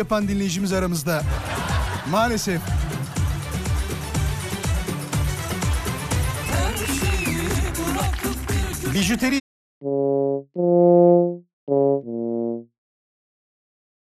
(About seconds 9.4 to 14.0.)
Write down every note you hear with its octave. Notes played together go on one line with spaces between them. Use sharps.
C#3
F3
C#3
A#2